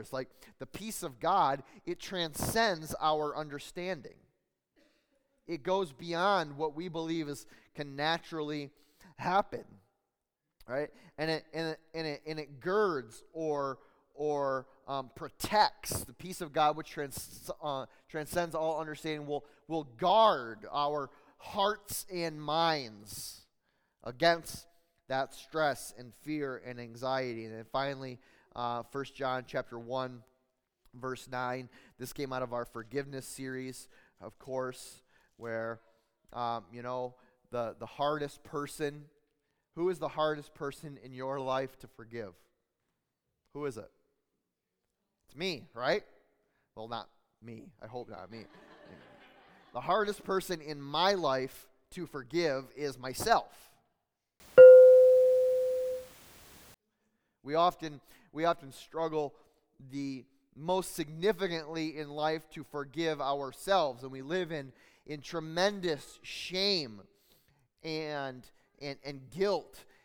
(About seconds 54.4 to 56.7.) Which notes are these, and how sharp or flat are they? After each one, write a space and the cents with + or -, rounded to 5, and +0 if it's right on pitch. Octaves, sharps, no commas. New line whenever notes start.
C5 -40